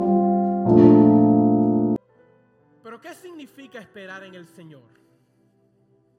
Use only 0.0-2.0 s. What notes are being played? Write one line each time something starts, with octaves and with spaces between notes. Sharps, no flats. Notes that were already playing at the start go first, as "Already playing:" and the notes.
Already playing: G3 C4 F4
A#2 F3 A3 D4